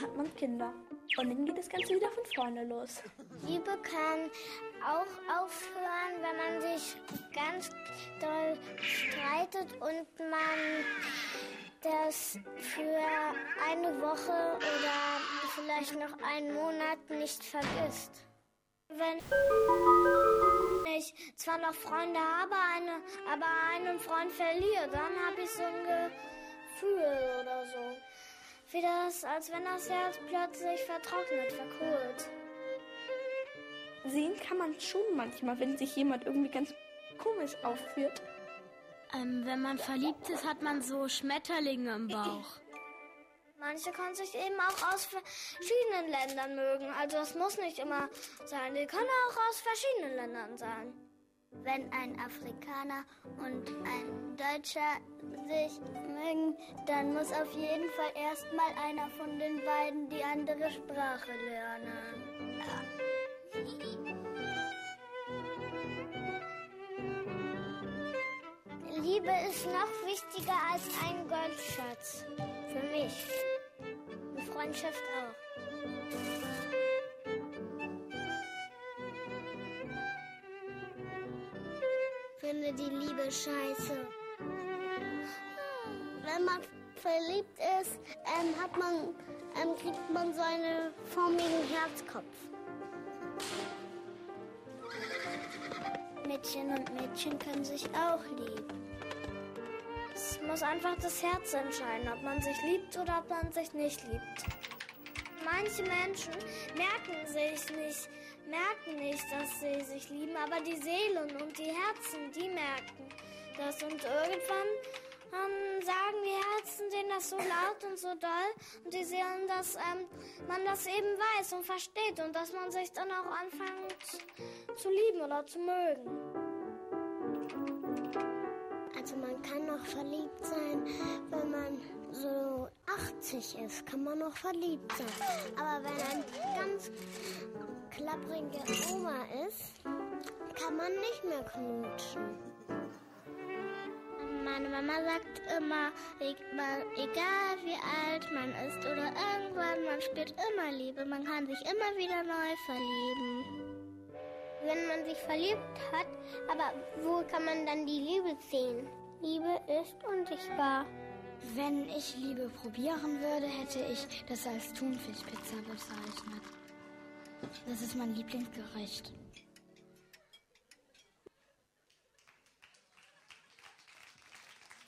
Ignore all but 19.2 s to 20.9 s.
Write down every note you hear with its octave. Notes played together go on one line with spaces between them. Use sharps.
C#5
A4
F4
F4 D#6
C#5
E6
A4
F#4 D#6
F#4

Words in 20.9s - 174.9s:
ich zwar noch Freunde habe, eine, aber einen Freund verliere, dann habe ich so ein Gefühl oder so. Wie das, als wenn das Herz plötzlich vertrocknet, verkohlt. Sehen kann man schon manchmal, wenn sich jemand irgendwie ganz komisch aufführt. Ähm, wenn man verliebt ist, hat man so Schmetterlinge im Bauch. Manche können sich eben auch aus verschiedenen Ländern mögen. Also es muss nicht immer sein. Die können auch aus verschiedenen Ländern sein. Wenn ein Afrikaner und ein Deutscher sich mögen, dann muss auf jeden Fall erstmal einer von den beiden die andere Sprache lernen. Liebe ist noch wichtiger als ein Goldschatz. Für mich. Und Freundschaft auch. Finde die Liebe scheiße. Wenn man verliebt ist, ähm, hat man, ähm, kriegt man so einen formigen Herzkopf. Mädchen und Mädchen können sich auch lieben. Es muss einfach das Herz entscheiden, ob man sich liebt oder ob man sich nicht liebt. Manche Menschen merken sich nicht, merken nicht, dass sie sich lieben, aber die Seelen und die Herzen, die merken das. Und irgendwann ähm, sagen die Herzen denen das so laut und so doll und die Seelen, dass ähm, man das eben weiß und versteht und dass man sich dann auch anfängt zu lieben oder zu mögen. Also man kann noch verliebt sein, wenn man so 80 ist, kann man noch verliebt sein. Aber wenn ein ganz klapprige Oma ist, kann man nicht mehr knutschen. Meine Mama sagt immer, egal wie alt man ist oder irgendwann, man spürt immer Liebe. Man kann sich immer wieder neu verlieben wenn man sich verliebt hat. Aber wo kann man dann die Liebe sehen? Liebe ist unsichtbar. Wenn ich Liebe probieren würde, hätte ich das als Thunfischpizza bezeichnet. Das ist mein Lieblingsgericht.